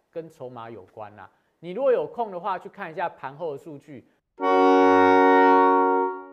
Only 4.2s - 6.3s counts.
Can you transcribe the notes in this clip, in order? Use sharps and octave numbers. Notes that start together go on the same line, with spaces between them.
C#4 F#4 A#4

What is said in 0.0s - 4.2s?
跟筹码有关呐。你如果有空的话，去看一下盘后的数据。